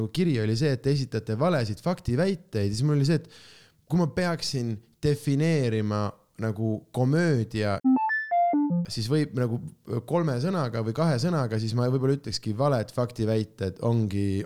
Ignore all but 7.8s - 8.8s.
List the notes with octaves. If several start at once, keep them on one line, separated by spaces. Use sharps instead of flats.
C4
A5
A6
F5
D4
F3